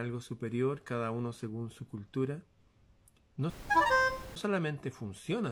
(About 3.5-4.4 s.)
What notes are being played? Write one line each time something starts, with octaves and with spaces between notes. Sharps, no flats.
G#5
E4
D5
A#5
C5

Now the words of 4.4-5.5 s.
solamente funciona,